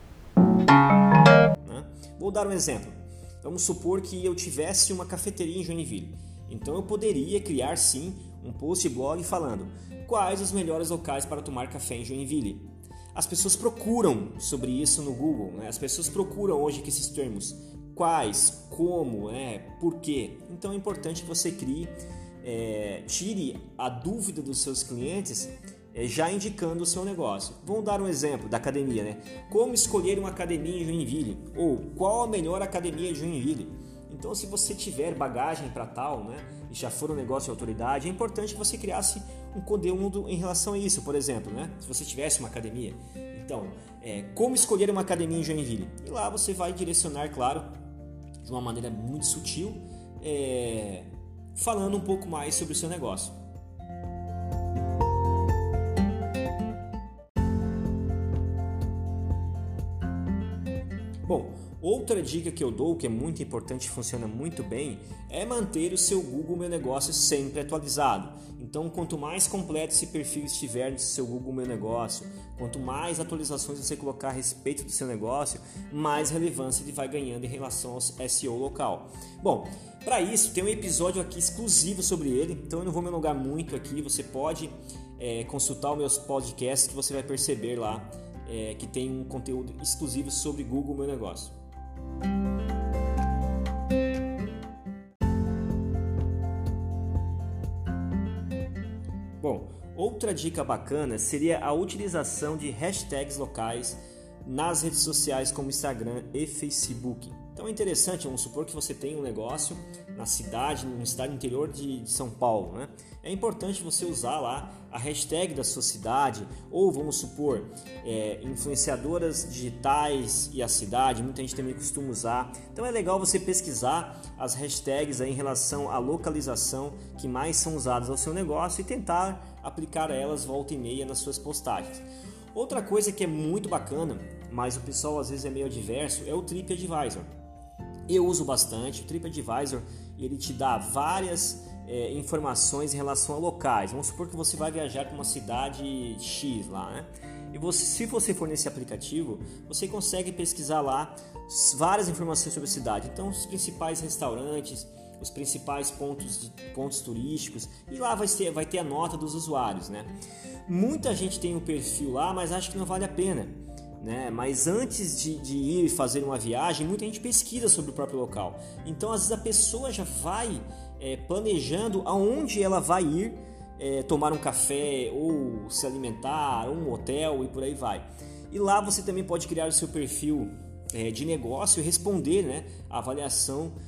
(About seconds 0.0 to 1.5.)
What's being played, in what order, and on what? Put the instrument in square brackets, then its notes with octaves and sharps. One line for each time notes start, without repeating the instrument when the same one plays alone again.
[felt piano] B1 A2
[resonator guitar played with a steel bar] C#3 [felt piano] A5 C#6
[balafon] G3
D#3 F3 G#5
[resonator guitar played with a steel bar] A#3 [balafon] C#5 D#5